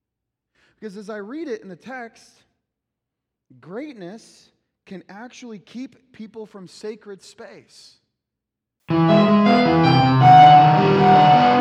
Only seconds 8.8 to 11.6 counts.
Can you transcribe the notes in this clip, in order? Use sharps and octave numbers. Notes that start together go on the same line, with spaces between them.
E3
G#3 E5
G#3
B3 F5
E3
C3 G5
C3
D#3 F#5
D4
D#3
G3
D#3 F#5
D4
B3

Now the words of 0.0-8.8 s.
Because as I read it in the text, greatness can actually keep people from sacred space.